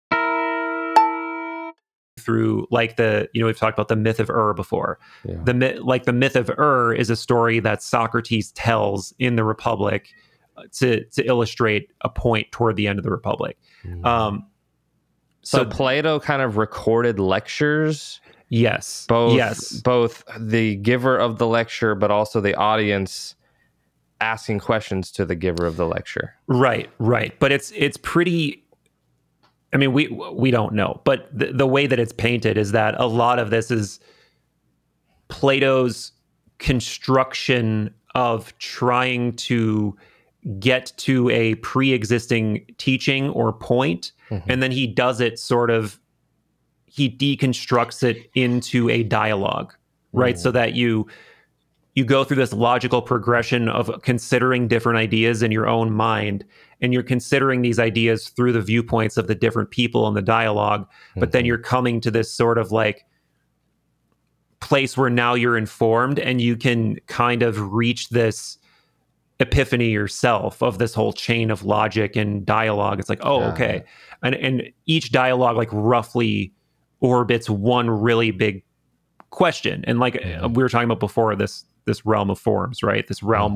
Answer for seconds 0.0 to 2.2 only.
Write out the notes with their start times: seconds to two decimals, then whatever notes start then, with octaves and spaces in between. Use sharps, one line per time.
0.12 E4 A#4
0.96 A5